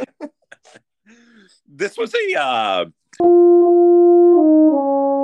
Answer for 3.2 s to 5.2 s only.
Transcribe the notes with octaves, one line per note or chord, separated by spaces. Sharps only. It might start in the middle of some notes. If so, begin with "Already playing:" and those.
Already playing: F4
F4
D#4
C#4